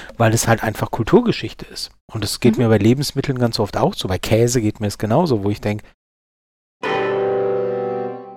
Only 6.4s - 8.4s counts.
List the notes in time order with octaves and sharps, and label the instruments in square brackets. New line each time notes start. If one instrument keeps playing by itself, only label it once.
[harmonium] B2 G3 C4 [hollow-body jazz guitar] G4 A4 B4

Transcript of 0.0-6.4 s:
weil es halt einfach Kulturgeschichte ist. Und es geht Mhm. mir bei Lebensmitteln ganz oft auch so. Bei Käse geht mir es genauso, wo ich denke,